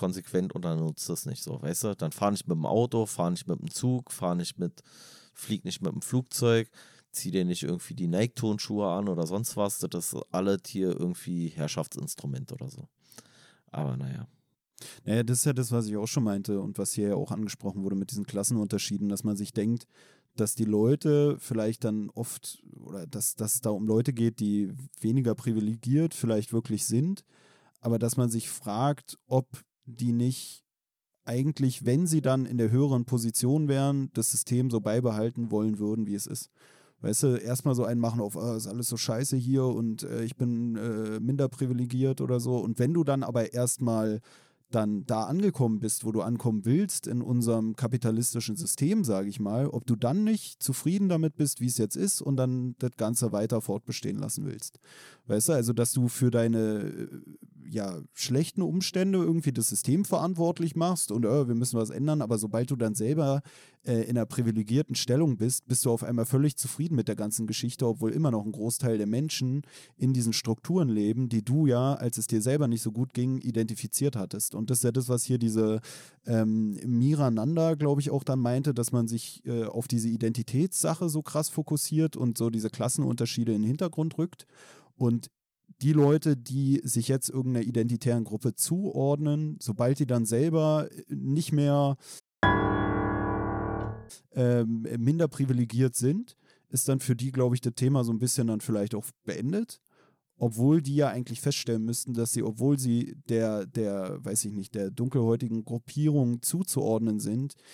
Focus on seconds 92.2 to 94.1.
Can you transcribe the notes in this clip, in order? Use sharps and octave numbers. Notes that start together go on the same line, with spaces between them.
D1 G2 D3 B5 G#6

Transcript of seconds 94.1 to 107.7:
ähm, minder privilegiert sind, ist dann für die, glaube ich, das Thema so ein bisschen dann vielleicht auch beendet. Obwohl die ja eigentlich feststellen müssten, dass sie, obwohl sie der, der, weiß ich nicht, der dunkelhäutigen Gruppierung zuzuordnen sind,